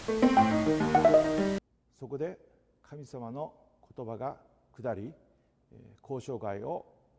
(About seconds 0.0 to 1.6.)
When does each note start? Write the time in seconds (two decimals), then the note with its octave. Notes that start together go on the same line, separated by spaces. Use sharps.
0.08 A3
0.22 C4
0.37 A2 G5
0.51 D#4
0.66 D#3
0.80 D#2
0.95 D#3 F#5
1.05 E5
1.09 D#3
1.14 D#5
1.24 D#4
1.38 G3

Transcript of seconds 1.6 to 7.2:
そこで神様の言葉が下り交渉会を